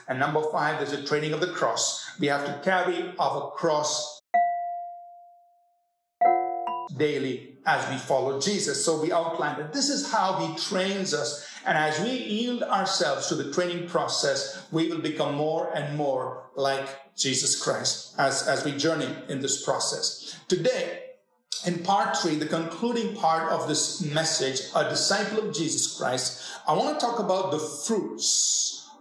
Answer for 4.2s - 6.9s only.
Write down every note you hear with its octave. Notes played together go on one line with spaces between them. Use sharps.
F5
F5
F4 A#4 C#5 F#5
B5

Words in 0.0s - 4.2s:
And number five, there's a training of the cross. We have to carry our cross cross